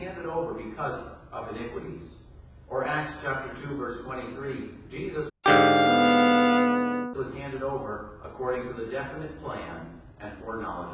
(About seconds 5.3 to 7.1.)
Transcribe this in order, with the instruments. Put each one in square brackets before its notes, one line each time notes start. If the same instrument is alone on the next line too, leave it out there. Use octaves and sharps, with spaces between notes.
[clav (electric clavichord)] G#2 D3 G4 [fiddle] F5
[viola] B3